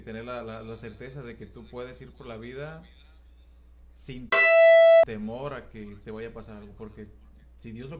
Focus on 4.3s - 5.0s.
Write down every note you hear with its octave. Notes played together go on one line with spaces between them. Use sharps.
E5